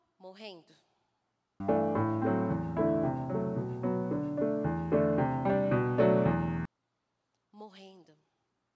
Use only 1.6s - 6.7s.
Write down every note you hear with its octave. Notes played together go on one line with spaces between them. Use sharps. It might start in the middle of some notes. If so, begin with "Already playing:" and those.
Already playing: G2
E3 A3 D4
A2
F#3 A3 C4
E2
D3 A3 E4
C3
F#3 A3
B2
F#3 B3
D3
A3 D4
E2
D3 A3 D4
C3
G3 D4
B2
F#3 A3 D4
E2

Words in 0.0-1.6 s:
morrendo.